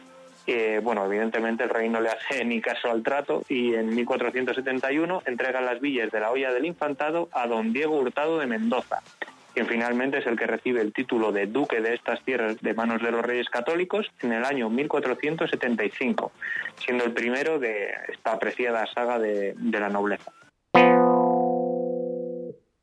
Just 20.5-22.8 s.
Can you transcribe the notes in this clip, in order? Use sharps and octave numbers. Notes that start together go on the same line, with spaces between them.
F3 B3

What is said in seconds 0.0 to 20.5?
Eh, bueno, evidentemente el rey no le hace ni caso al trato y en 1471 entrega las villas de la olla del infantado a don Diego Hurtado de Mendoza, quien finalmente es el que recibe el título de duque de estas tierras de manos de los reyes católicos en el año 1475, siendo el primero de esta apreciada saga de, de la nobleza.